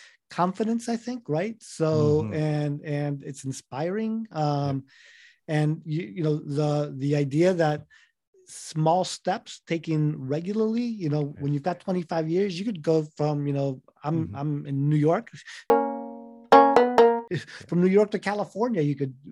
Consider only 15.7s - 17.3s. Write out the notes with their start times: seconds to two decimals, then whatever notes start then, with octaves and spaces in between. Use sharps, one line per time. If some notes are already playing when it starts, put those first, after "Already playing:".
Already playing: A#3 C#4
16.52 A#3 C#4
16.76 B3
16.98 A#3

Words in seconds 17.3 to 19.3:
from new york to california you could